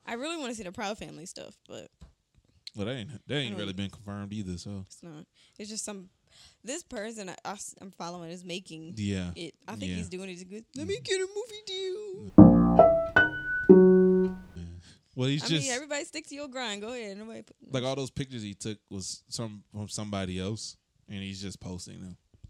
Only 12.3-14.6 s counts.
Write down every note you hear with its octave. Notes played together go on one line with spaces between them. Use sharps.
A#1
E5
F#6
F#3